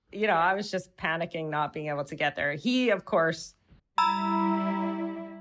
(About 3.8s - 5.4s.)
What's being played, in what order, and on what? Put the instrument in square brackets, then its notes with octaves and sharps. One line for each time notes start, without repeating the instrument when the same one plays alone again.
[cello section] G3 E4 [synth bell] A#5 B5 E6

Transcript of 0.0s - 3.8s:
You know, I was just panicking not being able to get there. He, of course,